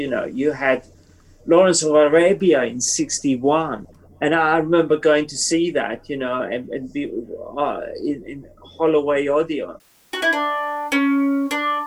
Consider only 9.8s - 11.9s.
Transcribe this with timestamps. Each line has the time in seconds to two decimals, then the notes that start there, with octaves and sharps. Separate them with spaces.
10.13 F#4
10.22 E4
10.33 D4
10.92 C#4
11.51 D4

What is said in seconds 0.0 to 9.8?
You know, you had Lawrence of Arabia in '61, and I remember going to see that. You know, and, and be uh, in, in Holloway Odeon.